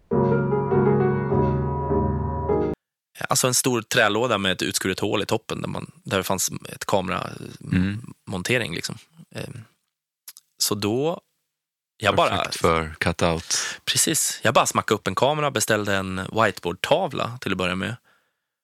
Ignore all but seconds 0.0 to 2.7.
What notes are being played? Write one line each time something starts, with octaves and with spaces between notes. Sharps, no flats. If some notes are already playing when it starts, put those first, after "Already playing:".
C#2 C#3 F#3 A#3
A#4
G#4
C#2 C#3 F#3 A#3 F#4
G#4
F#4
D#2 C#3 G#3 F#4
D#2 C#3 G#3
D#3 F#3 A#3 G#4